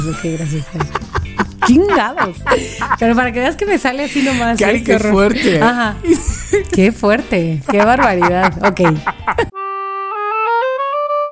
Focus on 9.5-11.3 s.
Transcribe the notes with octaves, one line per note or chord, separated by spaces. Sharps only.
G4
A4
G#4
A4
A#4
C5
C#5
D5
D5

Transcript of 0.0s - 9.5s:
Ok, gracias. Chingados. Pero para que veas que me sale así nomás. Cari, ¿eh? qué fuerte. Ajá. Qué fuerte. Qué barbaridad. Ok.